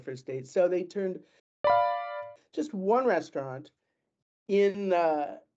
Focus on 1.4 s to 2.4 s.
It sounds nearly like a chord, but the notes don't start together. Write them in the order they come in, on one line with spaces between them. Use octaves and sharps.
D5 B5 F5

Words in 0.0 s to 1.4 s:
first date. So they turned